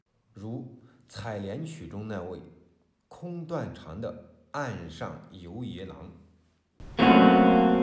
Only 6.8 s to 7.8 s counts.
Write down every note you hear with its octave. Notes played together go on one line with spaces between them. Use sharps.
F#3 A3 A#3 C4 C#4 F#4